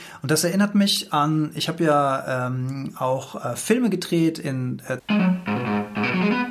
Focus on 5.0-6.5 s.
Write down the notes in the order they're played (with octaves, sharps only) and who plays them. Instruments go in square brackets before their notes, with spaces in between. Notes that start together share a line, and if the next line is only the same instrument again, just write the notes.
[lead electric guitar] G#3
F#3
G#2
B2
G#2
G#2
B2
F#3
G#3
B3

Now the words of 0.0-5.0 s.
Und das erinnert mich an, ich habe ja ähm, auch äh, Filme gedreht in, äh,